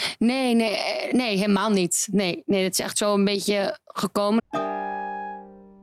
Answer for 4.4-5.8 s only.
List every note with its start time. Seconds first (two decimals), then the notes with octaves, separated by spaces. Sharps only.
4.53 G3 D4 A#4 C5 E5 G#5 D#6